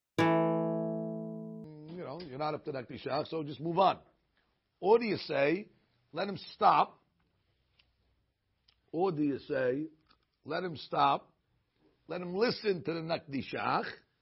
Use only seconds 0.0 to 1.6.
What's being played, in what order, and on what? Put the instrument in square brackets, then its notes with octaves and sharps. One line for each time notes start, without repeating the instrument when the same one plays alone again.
[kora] E3 A3